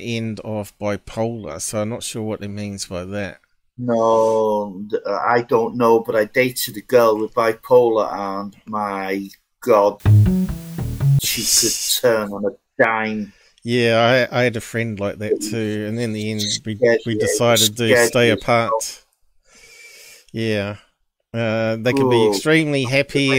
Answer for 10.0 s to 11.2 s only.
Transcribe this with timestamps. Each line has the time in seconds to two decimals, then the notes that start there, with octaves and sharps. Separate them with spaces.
10.05 G#2
10.26 F#3
10.49 E3
10.78 D#1
11.00 C#3